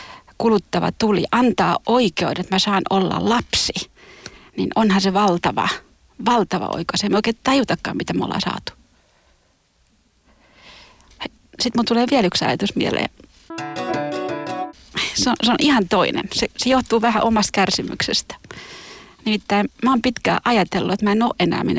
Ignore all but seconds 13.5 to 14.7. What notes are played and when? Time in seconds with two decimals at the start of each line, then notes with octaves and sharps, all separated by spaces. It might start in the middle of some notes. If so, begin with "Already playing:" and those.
Already playing: E4
13.58 D3
13.76 F#3 B3 F#4
13.88 E4
13.94 D3 D4
14.12 F#3 B3 F#4
14.29 D3 E4
14.47 F#3 B3 F#4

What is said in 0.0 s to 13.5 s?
kuluttava tuli, antaa oikeuden, että mä saan olla lapsi, niin onhan se valtava, valtava oikeus. Ei me oikein tajutakaan, mitä me ollaan saatu sitten mun tulee vielä yksi ajatus mieleen.